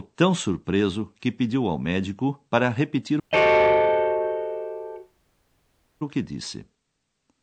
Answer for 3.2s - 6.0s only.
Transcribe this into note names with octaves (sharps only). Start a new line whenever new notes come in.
F#4 G4 A4 C5 D#5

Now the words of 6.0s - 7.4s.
o que disse.